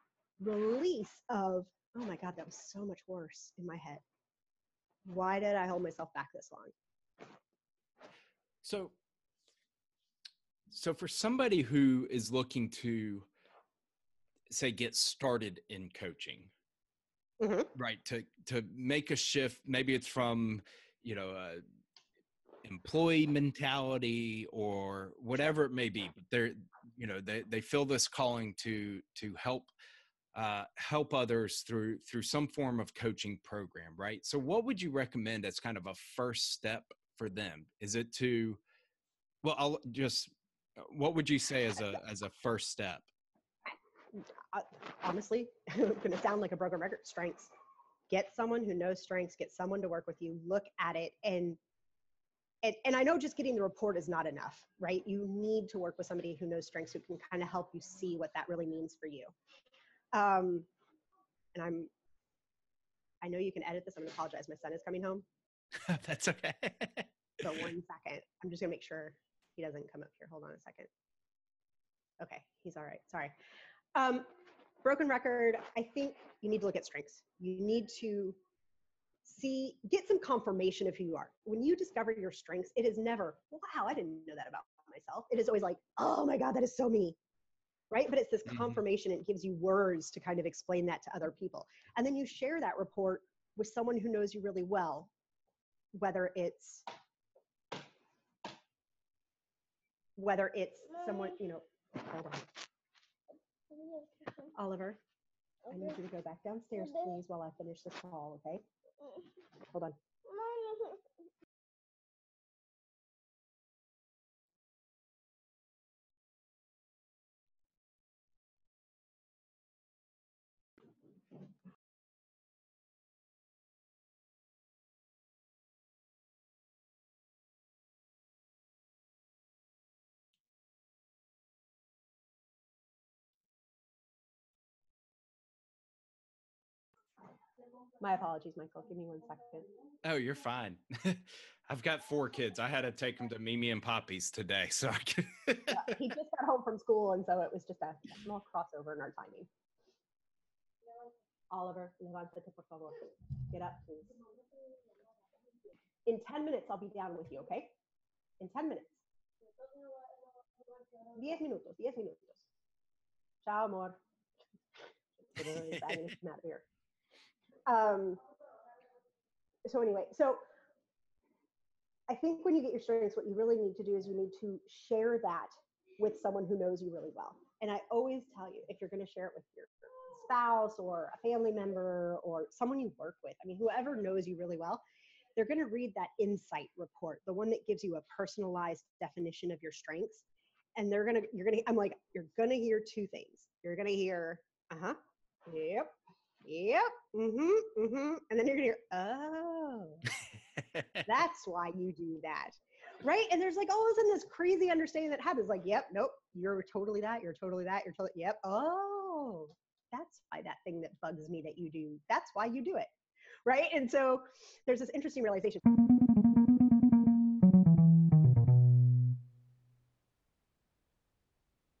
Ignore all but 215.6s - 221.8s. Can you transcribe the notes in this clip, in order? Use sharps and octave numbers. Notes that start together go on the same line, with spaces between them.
A#3
A#3
B3
B3
A#3
G#3
A#3
A#3
B3
B3
A#3
B3
A#3
A#3
F#3
F#3
E3
E3
D#3
B2
A#2
B2